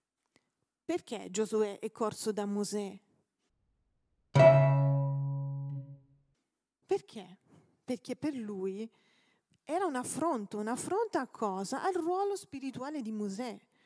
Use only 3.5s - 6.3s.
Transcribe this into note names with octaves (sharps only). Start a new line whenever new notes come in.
C#3 E5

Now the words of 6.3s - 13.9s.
Perché? Perché per lui era un affronto, un affronto a cosa? Al ruolo spirituale di Mosè.